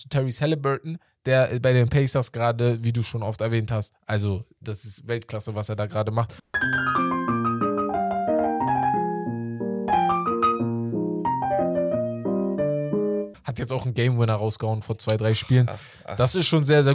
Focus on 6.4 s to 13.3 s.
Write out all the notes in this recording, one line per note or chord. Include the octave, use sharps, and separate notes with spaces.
G#6
C3 G6
G6
F6
D#6
F3 C4 D6
C6
A#2 D6
D#6
G#3 D4 D#6
D#6
G5
G3 F5
F5
A#3 D#4 D#5
F5
G5
C3 A#5
G#5
G5
G#5
F3 G#3
A#2
G3 A#3
G#5
F3 G5
D6
A#3 F4 D#6
D#6
A#2
F3 G#3 D#4
C3 A#5
G5
D5
F3 C4 D#5
D5
A#2 D#5
G3 C4 F4
D3 D5
G#3 D#4